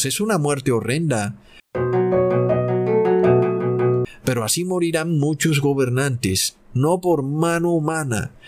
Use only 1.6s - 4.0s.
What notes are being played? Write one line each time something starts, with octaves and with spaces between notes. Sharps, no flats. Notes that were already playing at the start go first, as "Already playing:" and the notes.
B2 C5
F#3
B2 C#5
B2
B2 D#5
F#3
A3
F#3
B2 E5
B2
B2
B2